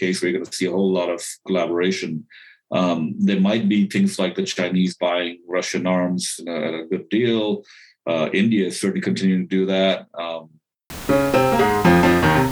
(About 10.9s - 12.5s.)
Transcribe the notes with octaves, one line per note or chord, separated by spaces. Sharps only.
C#3 C#4
C3 C4
A#3
G#2 G#3
F2 F3
F2 F3
D#2 D#3
C3